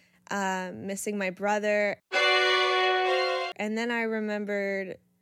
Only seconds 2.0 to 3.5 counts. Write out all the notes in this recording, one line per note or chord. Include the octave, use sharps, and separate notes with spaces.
F#4 B4 D5 C7
C5 F5